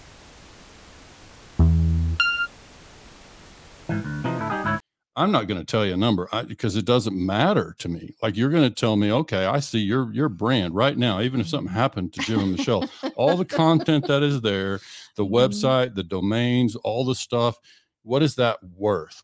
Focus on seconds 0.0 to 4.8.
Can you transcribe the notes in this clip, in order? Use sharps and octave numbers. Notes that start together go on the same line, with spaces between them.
E2
F6
G#2 E3
D2
C3 E3 F3 D#4
D2 A2 A3 E4
G3 D#4 G4 G#4
D2 G#2 E4 B4 C#5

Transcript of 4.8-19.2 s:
I'm not going to tell you a number because it doesn't matter to me. Like you're going to tell me, okay, I see your your brand right now. Even if something happened to Jim and Michelle, all the content that is there, the Mhm. website, the domains, all the stuff. What is that worth?